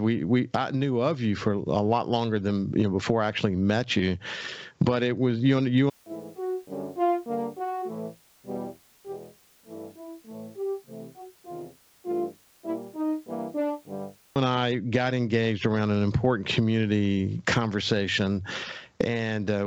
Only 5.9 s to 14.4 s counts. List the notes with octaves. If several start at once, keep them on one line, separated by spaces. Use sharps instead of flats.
G#2 E3 A3 E4
F#4
F#2 D3 G3
F4
G2 D3 G3 A#3
F#4
A2 E3 A3
E2 B2 G3
E2 B2 G#3 G4
G2 E3 A3
E4
A2 E3 A3
G4
C3 E3 A3
F#4
E2 C3 D#3 F4
G2 E3 A3 F4
A#2 G3 A#3 E4
D#4
G2 E3 G3 A#3
D4
G2 D3 G3